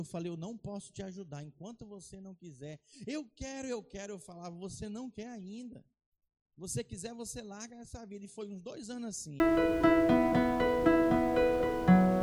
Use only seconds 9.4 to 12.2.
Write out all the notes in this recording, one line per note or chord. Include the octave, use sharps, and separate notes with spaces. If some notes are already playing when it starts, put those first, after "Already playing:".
Already playing: E4
B4
E4
B3
B3
B4
E4
B3
B4
B4
F#3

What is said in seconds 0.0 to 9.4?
Eu falei, eu não posso te ajudar enquanto você não quiser. Eu quero, eu quero. Eu falava, você não quer ainda. Você quiser, você larga essa vida. E foi uns dois anos assim.